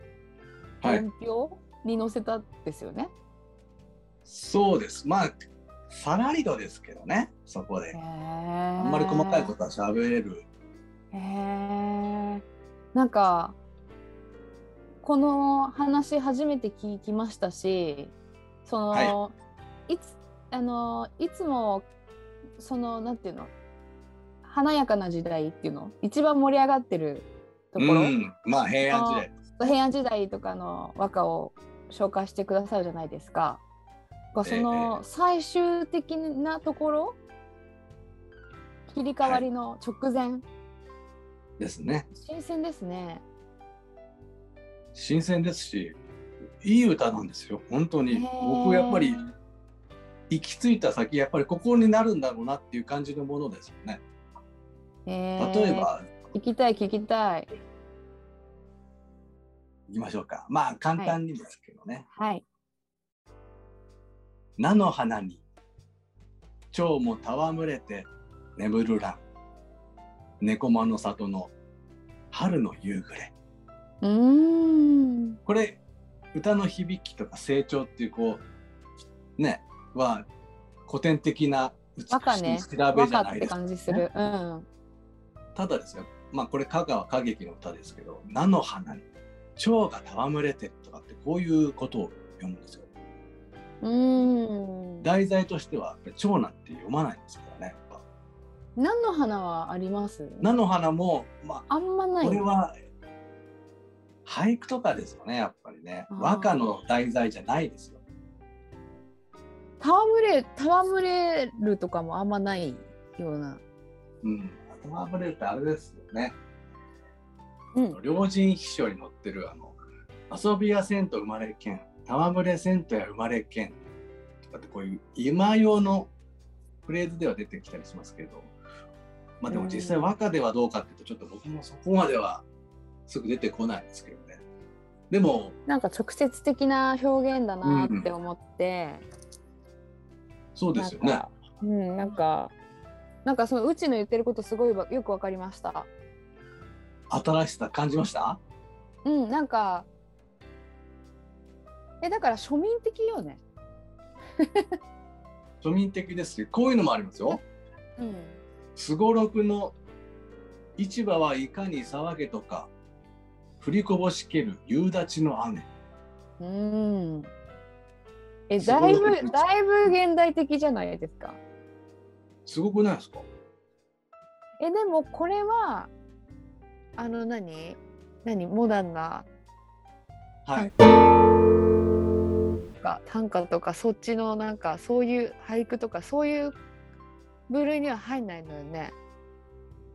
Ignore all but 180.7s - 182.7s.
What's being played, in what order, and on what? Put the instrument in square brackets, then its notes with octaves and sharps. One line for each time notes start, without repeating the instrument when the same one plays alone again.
[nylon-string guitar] F2 A3 A4 A#4 D5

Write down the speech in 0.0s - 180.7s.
はい、本表に載せたんですよね。そうです。まあさらりとですけどねそこで。ああんまり細かいことは喋れる。へえ。なんかこの話初めて聞きましたし、その、、はいつあのいつもそのなんていうの華やかな時代っていうの一番盛り上がってるところ、うん、まあ平安時代。平安時代とかの和歌を紹介してくださるじゃないですか。がそえの最終的なところ、切り替わりの直前、ですね。新鮮ですね。新鮮ですしいい歌なんですよ本当に。僕やっぱり行き着いた先やっぱりここになるんだろうなっていう感じのものですよね。例えば聞きたい聞きたい。行きましょうか。まあ簡単にですけどね。はい。菜の花に蝶も戯れて眠る蘭猫間の里の春の夕暮れうーん。これ歌の響きとか成長っていうこうねは古典的な美しい調べじゃないですか、感じする。うん。ただですよまあこれ香川歌劇の歌ですけど菜の花に蝶が戯れてとかってこういうことを読むんですよ。うーん。題材としては蝶なんて読まないんですからねやっぱ。何の花はあります？菜の花もまああんまない。これは俳句とかですよねやっぱりね。和歌の題材じゃないですよ。戯れ、戯れるとかもあんまないような。うん。頭ぶれるってあれですよねうん。両人秘書に載ってるあの遊びやせんと生まれけん戯れせんとや生まれけんとかってこういう今用のフレーズでは出てきたりしますけどまあでも実際和歌ではどうかっていうとちょっと僕もそこまではすぐ出てこないんですけどねでもなんか直接的な表現だなって思って、そうですよねなんかうん、なんか、なんかそのうちの言ってることすごいわよくわかりました。新しさ感じました？うん、なんか、え、だから庶民的よね。庶民的ですしこういうのもありますようん。すごろくの市場はいかに騒げとか降りこぼしける夕立の雨うん。え、だいぶ、だいぶ現代的じゃないですか。すごくないですか？え、でもこれは、あの何、何？モダンなはい。